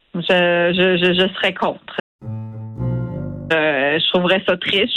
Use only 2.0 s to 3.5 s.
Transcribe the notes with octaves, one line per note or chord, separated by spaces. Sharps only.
A2
B1 F3
G1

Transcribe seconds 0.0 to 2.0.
je, je, je, je serais contre.